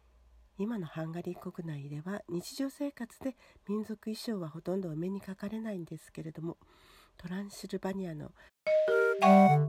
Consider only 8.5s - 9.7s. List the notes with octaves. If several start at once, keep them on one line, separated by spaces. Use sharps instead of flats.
D#5
G4 A#4
G3 E5 F#5 G5 C#6
D3